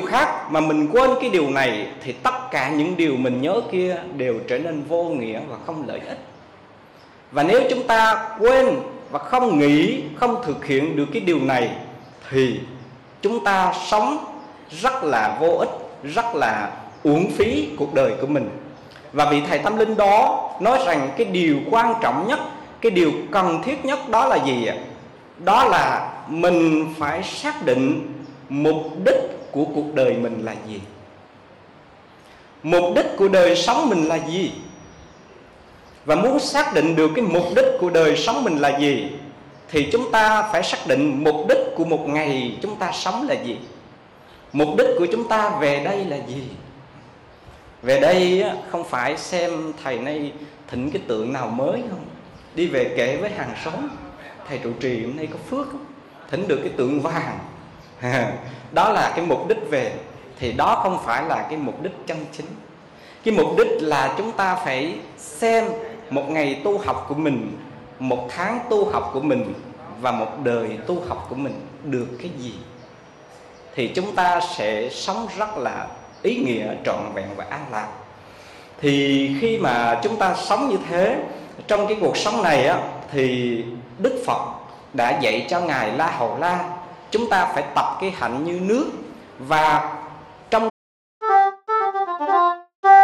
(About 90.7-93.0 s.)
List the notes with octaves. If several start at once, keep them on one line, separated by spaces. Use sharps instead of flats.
A4
G4
A4
G4
G4
F4
D4
G4
F4
G4